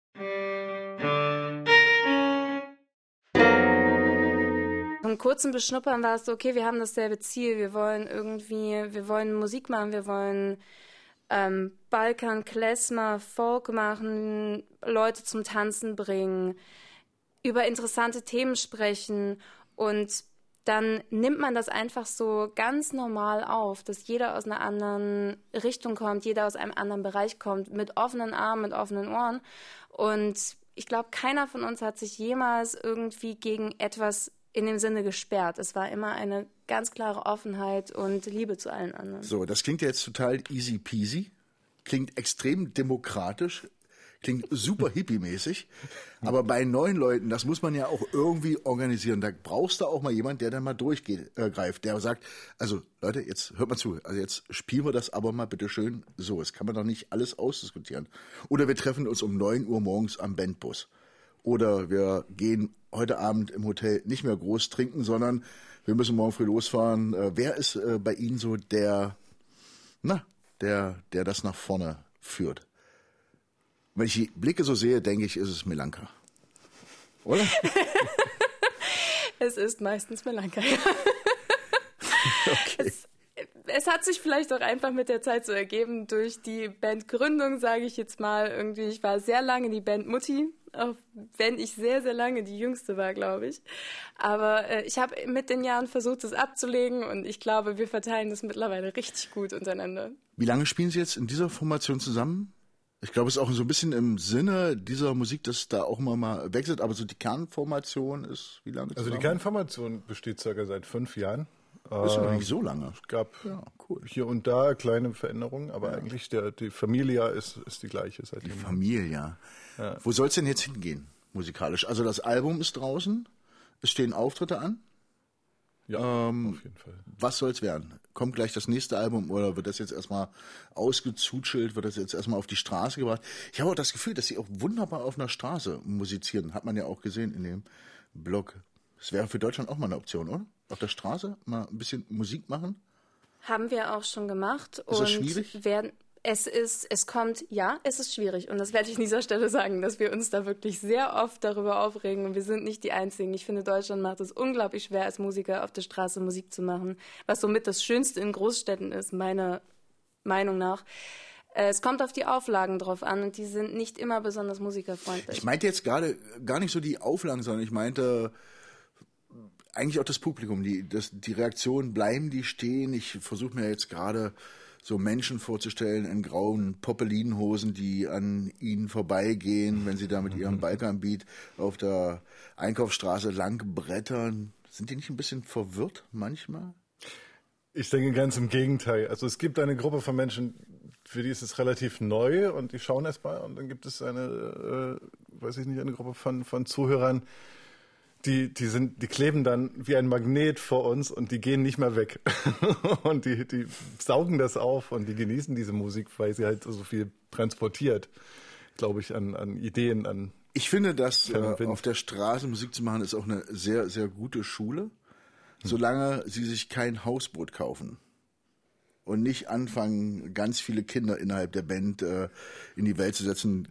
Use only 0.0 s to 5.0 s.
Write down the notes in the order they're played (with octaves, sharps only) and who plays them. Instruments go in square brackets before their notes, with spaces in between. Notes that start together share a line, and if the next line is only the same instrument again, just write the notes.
[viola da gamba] G3
D3
A#4
C#4
[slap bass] F2 [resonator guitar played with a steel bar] F#3 A#3 [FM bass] B3 [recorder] D#4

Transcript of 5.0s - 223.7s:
einem kurzen Beschnuppern war es so, okay, wir haben dasselbe Ziel, wir wollen irgendwie, wir wollen Musik machen, wir wollen ähm, Balkan, Klezmer, Folk machen, Leute zum Tanzen bringen über interessante Themen sprechen und dann nimmt man das einfach so ganz normal auf, dass jeder aus einer anderen Richtung kommt, jeder aus einem anderen Bereich kommt, mit offenen Armen, mit offenen Ohren. Und ich glaube, keiner von uns hat sich jemals irgendwie gegen etwas in dem Sinne gesperrt. Es war immer eine ganz klare Offenheit und Liebe zu allen anderen. So, das klingt jetzt total easy peasy, klingt extrem demokratisch, Klingt super hippie-mäßig. Aber bei neuen Leuten, das muss man ja auch irgendwie organisieren. Da brauchst du auch mal jemand, der dann mal durchgreift, äh, der sagt, also Leute, jetzt hört mal zu, also jetzt spielen wir das aber mal bitte schön so. Es kann man doch nicht alles ausdiskutieren. Oder wir treffen uns um neun Uhr morgens am Bandbus. Oder wir gehen heute Abend im Hotel nicht mehr groß trinken, sondern wir müssen morgen früh losfahren. Äh, wer ist äh, bei Ihnen so der, na, der, der das nach vorne führt? Wenn ich die Blicke so sehe, denke ich, ist es Melanka. Oder? es ist meistens Melanka. okay. Es, es hat sich vielleicht auch einfach mit der Zeit so ergeben durch die Bandgründung, sage ich jetzt mal. Irgendwie, ich war sehr lange die Band Mutti, auch wenn ich sehr, sehr lange die Jüngste war, glaube ich. Aber äh, ich habe mit den Jahren versucht, es abzulegen und ich glaube, wir verteilen das mittlerweile richtig gut untereinander. Wie lange spielen Sie jetzt in dieser Formation zusammen? Ich glaube, es ist auch so ein bisschen im Sinne dieser Musik, dass da auch immer mal wechselt, aber so die Kernformation ist wie lange? Also die Kernformation besteht circa seit fünf Jahren. Das ist ja nicht so lange. Es gab ja, cool. hier und da kleine Veränderungen, aber ja. eigentlich der, die Familie ist, ist die gleiche seitdem. Die Familie, ja. Wo soll es denn jetzt hingehen, musikalisch? Also das Album ist draußen, es stehen Auftritte an. Ja, ähm, auf jeden Fall. Was soll's werden? Kommt gleich das nächste Album oder wird das jetzt erstmal ausgezutschelt, wird das jetzt erstmal auf die Straße gebracht? Ich habe auch das Gefühl, dass sie auch wunderbar auf einer Straße musizieren. Hat man ja auch gesehen in dem Blog. Das wäre für Deutschland auch mal eine Option, oder? Auf der Straße mal ein bisschen Musik machen? Haben wir auch schon gemacht. Ist das schwierig? Werden, es ist, es kommt, ja, es ist schwierig. Und das werde ich an dieser Stelle sagen, dass wir uns da wirklich sehr oft darüber aufregen. Und wir sind nicht die Einzigen. Ich finde, Deutschland macht es unglaublich schwer, als Musiker auf der Straße Musik zu machen. Was somit das Schönste in Großstädten ist, meiner Meinung nach. Äh, es kommt auf die Auflagen drauf an und die sind nicht immer besonders musikerfreundlich. Ich meinte jetzt gerade gar nicht so die Auflagen, sondern ich meinte eigentlich auch das Publikum, die, das, die Reaktionen bleiben, die stehen. Ich versuche mir jetzt gerade so Menschen vorzustellen in grauen Poppelinhosen, die an ihnen vorbeigehen, wenn sie da mit ihrem Balkanbeat auf der Einkaufsstraße lang brettern. Sind die nicht ein bisschen verwirrt manchmal? Ich denke ganz im Gegenteil. Also es gibt eine Gruppe von Menschen, für die ist es relativ neu und die schauen erst mal und dann gibt es eine, äh, weiß ich nicht, eine Gruppe von, von Zuhörern, die, die sind, die kleben dann wie ein Magnet vor uns und die gehen nicht mehr weg. und die, die saugen das auf und die genießen diese Musik, weil sie halt so viel transportiert, glaube ich, an, an Ideen, an. Ich finde, dass äh, auf der Straße Musik zu machen, ist auch eine sehr, sehr gute Schule, solange sie sich kein Hausboot kaufen und nicht anfangen, ganz viele Kinder innerhalb der Band äh, in die Welt zu setzen,